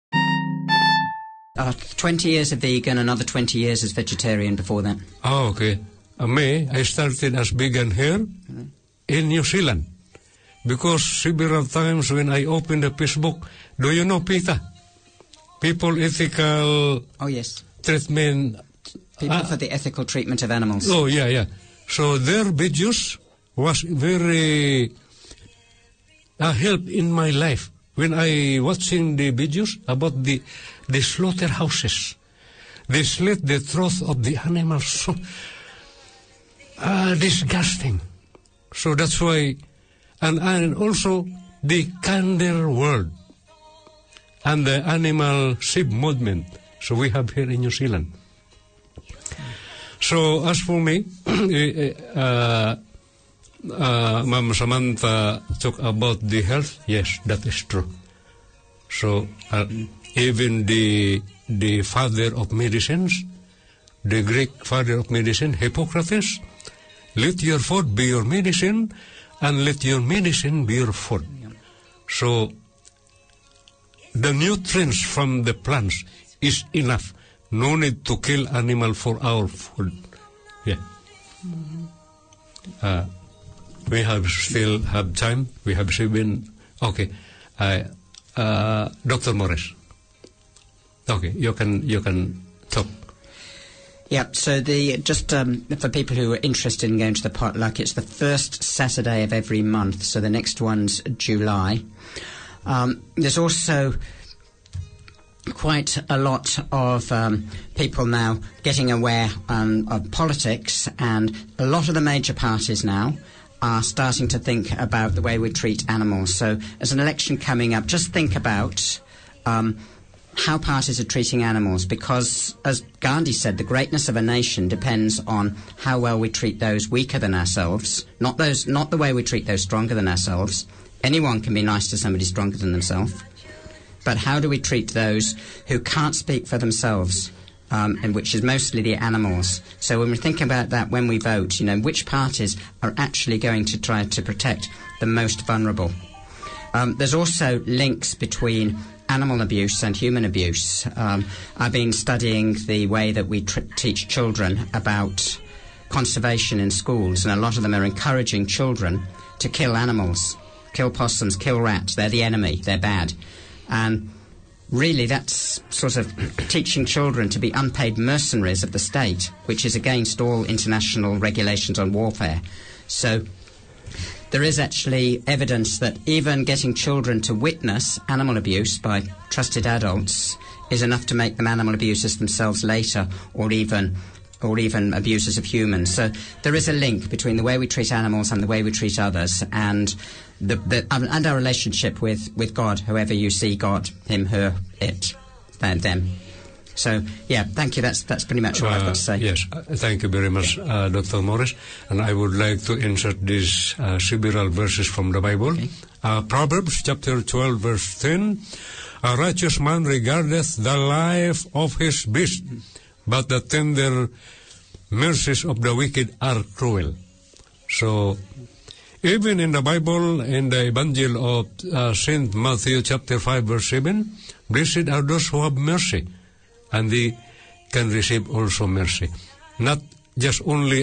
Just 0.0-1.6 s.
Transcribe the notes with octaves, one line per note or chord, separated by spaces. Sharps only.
D#3 F#3 C4 A#5
A5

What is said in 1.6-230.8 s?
uh, 20 years as vegan, another 20 years as vegetarian before that. Oh, okay. Uh, me, I started as vegan here in New Zealand. Because several times when I open the Facebook, do you know PETA? People Ethical Oh, yes. Treatment. People Ah. for the ethical treatment of animals. Oh, yeah, yeah. So their videos was very a help in my life when I watching the videos about the the slaughterhouses. They slit the throat of the animals. So uh, disgusting. So that's why, and and also the kinder world and the animal sheep movement. So we have here in New Zealand. So as for me, eh, eh, uh, uh, Ma'am Samantha talk about the health. Yes, that is true. So uh, even the the father of medicines, the Greek father of medicine, Hippocrates, let your food be your medicine, and let your medicine be your food. So the nutrients from the plants is enough. No need to kill animal for our food. Yeah. Uh, we have still have time. We have seven. Okay. I, uh, Dr. Morris. Okay, you can you can Yeah, so the just um, for people who are interested in going to the potluck, it's the first Saturday of every month. So the next one's July. Um, there's also quite a lot of um, people now getting aware um, of politics, and a lot of the major parties now are starting to think about the way we treat animals. So, as an election coming up, just think about. Um, how parties are treating animals because, as Gandhi said, the greatness of a nation depends on how well we treat those weaker than ourselves, not those, not the way we treat those stronger than ourselves. Anyone can be nice to somebody stronger than themselves, but how do we treat those who can't speak for themselves? um, and which is mostly the animals. So when we think about that when we vote, you know, which parties are actually going to try to protect the most vulnerable? Um, there's also links between animal abuse and human abuse. Um, I've been studying the way that we tr- teach children about conservation in schools, and a lot of them are encouraging children to kill animals, kill possums, kill rats. They're the enemy, they're bad. And really, that's sort of teaching children to be unpaid mercenaries of the state, which is against all international regulations on warfare. So, there is actually evidence that even getting children to witness animal abuse by trusted adults is enough to make them animal abusers themselves later, or even or even abusers of humans. So there is a link between the way we treat animals and the way we treat others, and the, the and our relationship with, with God, whoever you see God, him, her, it, them. So yeah, thank you. That's that's pretty much what I've got to say. Yes, uh, thank you very much, uh, Dr. Morris. And I would like to insert these uh, several verses from the Bible. Okay. Uh, Proverbs chapter 12, verse 10. A righteous man regardeth the life of his beast, but the tender mercies of the wicked are cruel. So, even in the Bible, in the Evangel of uh, Saint Matthew chapter 5, verse 7, blessed are those who have mercy and they can receive also mercy. Not just only